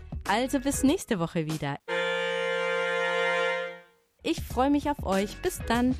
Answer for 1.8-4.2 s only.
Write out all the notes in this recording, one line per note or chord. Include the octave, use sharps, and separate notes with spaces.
F3 A#4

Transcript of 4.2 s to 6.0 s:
Ich freue mich auf euch. Bis dann.